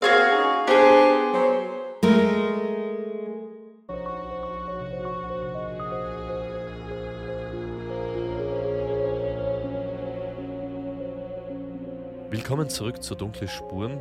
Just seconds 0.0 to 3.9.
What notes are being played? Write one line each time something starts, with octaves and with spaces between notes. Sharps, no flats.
A#3 C4 F#4 G#4 C#5 F5
C#4 D#4 G#4
B3 D4 G4 G#4 C5
F#3 C5
G#3 A3 A#4